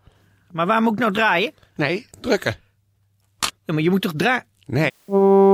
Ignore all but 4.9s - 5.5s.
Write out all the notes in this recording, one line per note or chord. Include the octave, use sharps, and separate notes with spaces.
G3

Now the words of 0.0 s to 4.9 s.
Maar waar moet ik nou draaien? Nee, drukken. Ja, maar je moet toch draaien? Nee.